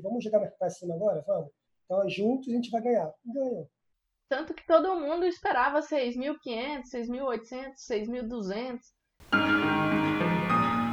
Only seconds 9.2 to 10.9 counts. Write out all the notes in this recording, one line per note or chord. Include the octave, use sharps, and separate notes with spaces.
G#2 F6
D#3
G#2
F3
A#2 D#6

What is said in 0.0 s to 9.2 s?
vamos jogar para cima agora? Vamos. Então, juntos a gente vai ganhar. Ganhou. Tanto que todo mundo esperava 6.500, 6.800, 6.200.